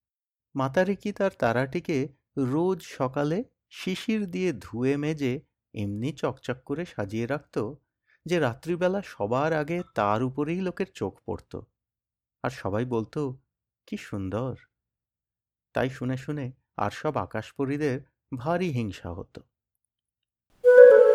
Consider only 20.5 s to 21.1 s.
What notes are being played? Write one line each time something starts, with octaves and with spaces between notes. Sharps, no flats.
B4
C#5
A4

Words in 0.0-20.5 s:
মাতারি কি তার তারাটিকে রোজ সকালে শিশির দিয়ে ধুয়ে মেজে এমনি চকচক করে সাজিয়ে রাখত, যে রাত্রিবেলা সবার আগে তার উপরেই লোকের চোখ পড়ত। আর সবাই বলতো, কি সুন্দর! তাই শুনে শুনে আর সব আকাশপরীদের ভারী হিংসা হতো।